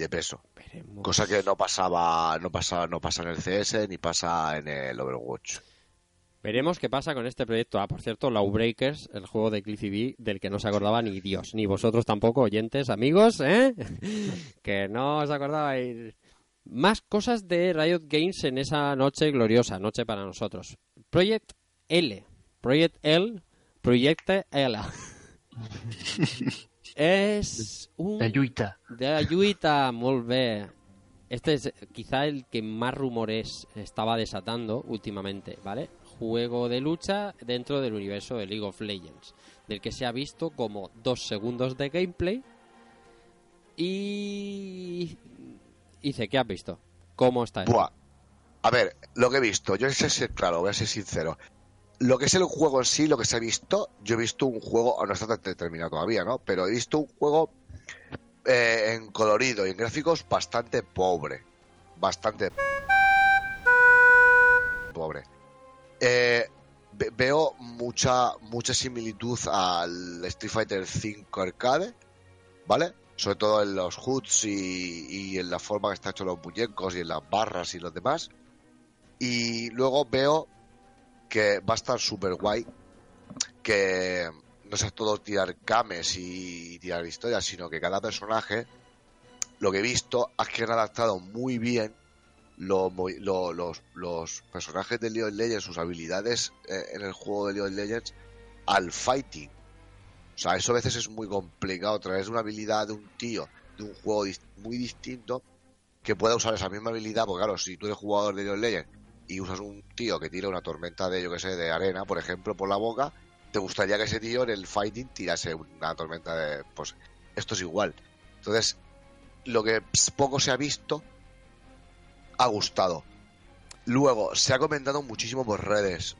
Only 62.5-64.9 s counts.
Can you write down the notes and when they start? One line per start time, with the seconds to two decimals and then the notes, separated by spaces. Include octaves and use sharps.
62.58 C#5
62.89 G5
63.66 B4